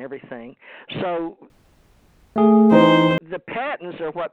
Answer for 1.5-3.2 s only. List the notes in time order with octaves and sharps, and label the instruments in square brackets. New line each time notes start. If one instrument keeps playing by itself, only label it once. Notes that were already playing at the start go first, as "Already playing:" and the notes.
[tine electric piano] A3 G#4
[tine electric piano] E3 C4 D#4 [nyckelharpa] C5